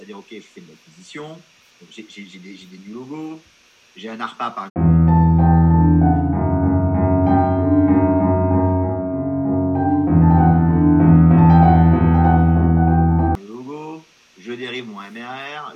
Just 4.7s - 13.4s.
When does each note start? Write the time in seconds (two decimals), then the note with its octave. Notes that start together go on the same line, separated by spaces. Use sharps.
4.76 E2
5.07 E2 A5
5.38 E2 G5
5.70 D3 A5
6.01 C#3 F#5
6.32 F#2
6.63 F#2
6.94 F#2
7.26 F#2 G5
7.57 D3
7.88 F#2
8.20 F#2
8.50 F#2
8.82 F#2
9.12 C#3
9.45 F#2
9.75 D3 G5
10.07 E2
10.22 A5
10.30 G5
10.37 E2 F#5
10.68 D3
11.00 E2
11.31 E2
11.38 A5
11.50 G5
11.62 E2 F#5
11.93 E2
12.14 G5
12.24 E2 F#5
12.55 E2 F#5
12.77 F#5
12.87 E2 G5
13.07 A5
13.19 E3 G5